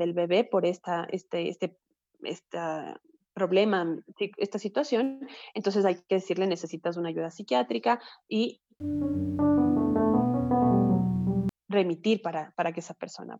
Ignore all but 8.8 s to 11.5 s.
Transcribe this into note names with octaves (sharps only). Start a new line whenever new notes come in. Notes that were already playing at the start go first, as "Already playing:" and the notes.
Already playing: F#2 D4
D3
C#4
F#2
C#3 D4
B3
E3
A3
E2
A3
B2 B3
C#4
E2
B3
B2 A3
G3
E2 F#3
E2
G3